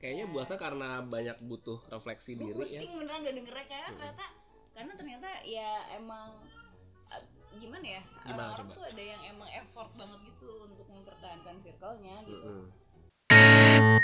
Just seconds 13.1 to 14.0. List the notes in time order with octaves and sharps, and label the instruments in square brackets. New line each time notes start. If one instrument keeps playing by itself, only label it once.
[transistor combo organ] A2 [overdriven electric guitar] C#4 D#4 [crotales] A#6